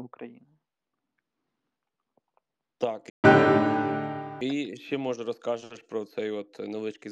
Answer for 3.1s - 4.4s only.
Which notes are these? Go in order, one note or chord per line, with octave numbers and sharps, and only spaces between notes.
A2 D3 D#4 G4 F#6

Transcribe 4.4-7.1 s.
і ще може розкажеш про цей от невеличкий